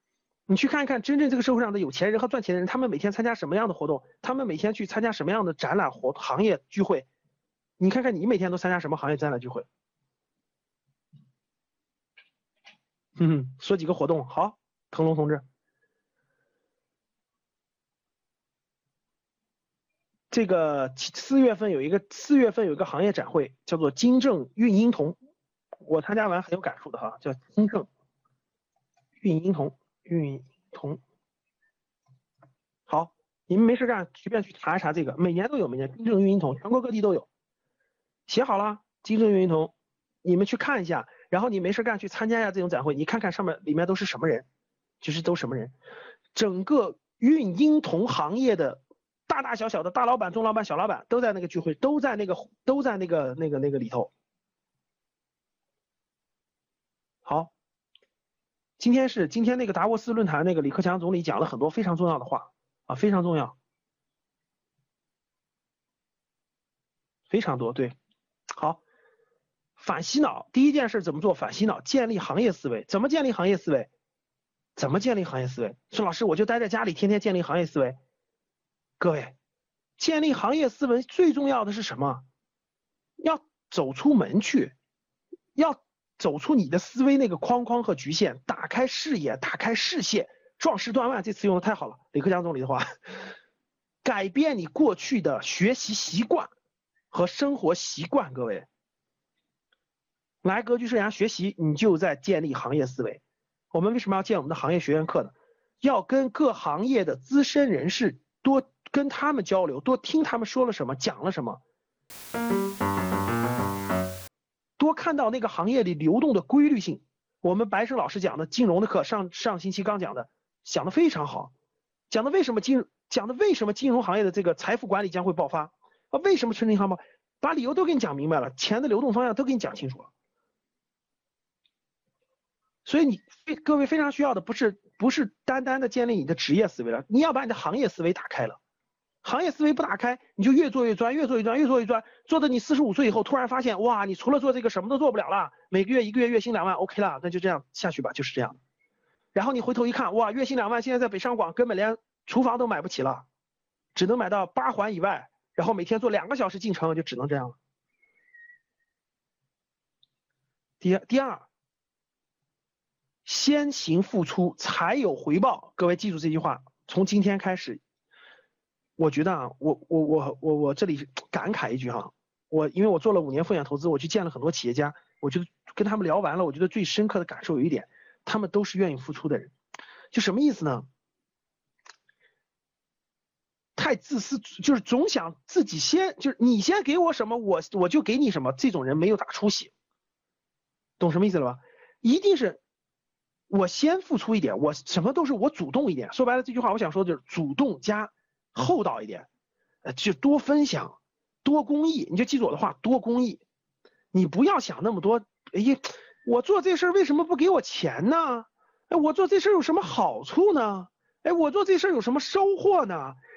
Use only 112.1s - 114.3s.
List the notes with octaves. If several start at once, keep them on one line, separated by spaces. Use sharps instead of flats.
A#3
G3
G2
F#2
G2
A#2
B2
G2
F#2